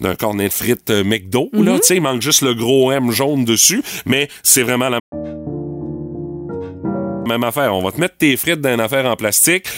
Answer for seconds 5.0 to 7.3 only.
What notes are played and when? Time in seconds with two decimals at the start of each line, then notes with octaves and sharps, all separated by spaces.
5.12 D#2 D5
5.47 D3 F3
5.81 D#2
6.14 D3 F3
6.49 F#2 A#4
6.83 C#3 E3 G3 A#3
6.94 C#5